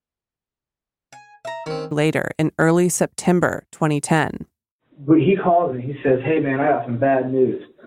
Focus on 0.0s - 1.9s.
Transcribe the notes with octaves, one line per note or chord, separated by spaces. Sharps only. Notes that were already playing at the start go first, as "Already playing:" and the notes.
G#5
E5 A#5
D#3 C4 C#4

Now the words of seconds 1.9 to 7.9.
later in early September 2010 but he calls and He says, "Hey man, I got some bad news."